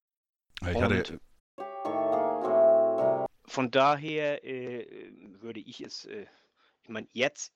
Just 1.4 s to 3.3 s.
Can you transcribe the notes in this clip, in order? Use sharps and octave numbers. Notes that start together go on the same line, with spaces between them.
G4 C#5
A2 D#3 A4 C#6
A#3 G#4
A2 C4 E4 F#4
C3 G3 A#4